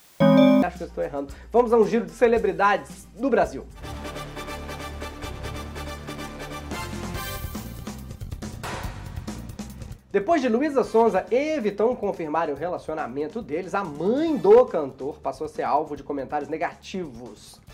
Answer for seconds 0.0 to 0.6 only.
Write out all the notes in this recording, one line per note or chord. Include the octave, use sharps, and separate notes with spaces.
E3 G#3 C4 C#5
D5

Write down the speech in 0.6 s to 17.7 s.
acha que eu estou errando. Vamos a um giro de celebridades do Brasil. Depois de Luísa Sonza e Vitão confirmarem o relacionamento deles, a mãe do cantor passou a ser alvo de comentários negativos